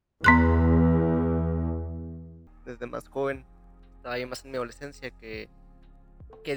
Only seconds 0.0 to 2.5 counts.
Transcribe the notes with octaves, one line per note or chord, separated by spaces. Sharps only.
E2 B3 C6 F#6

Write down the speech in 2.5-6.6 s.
desde más joven, estaba ahí más en mi adolescencia, que que